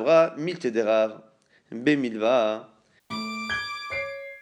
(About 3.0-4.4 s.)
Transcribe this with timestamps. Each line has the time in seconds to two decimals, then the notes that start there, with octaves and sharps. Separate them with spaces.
3.10 A2 D6
3.50 G#6 G7
3.90 C#5 C7 D7